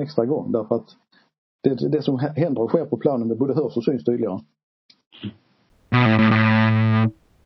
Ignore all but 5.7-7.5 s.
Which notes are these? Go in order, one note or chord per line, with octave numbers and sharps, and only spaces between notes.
B2
A2
A2
A2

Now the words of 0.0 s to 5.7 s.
extra gång. Därför att det, det som händer och sker på planen det både hörs och syns tydligare.